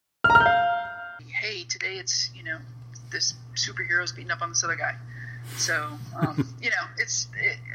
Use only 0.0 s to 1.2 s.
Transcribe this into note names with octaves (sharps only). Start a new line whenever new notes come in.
F6
A#5
F6
G6
F5